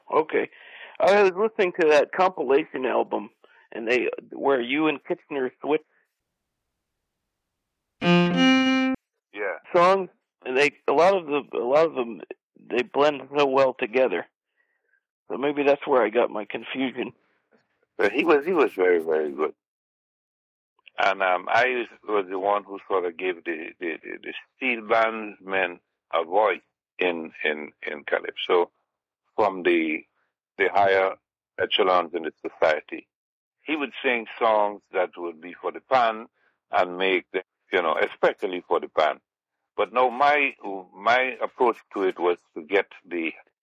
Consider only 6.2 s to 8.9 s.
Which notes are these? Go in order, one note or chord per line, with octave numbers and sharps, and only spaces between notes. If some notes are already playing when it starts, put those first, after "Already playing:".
F3
C4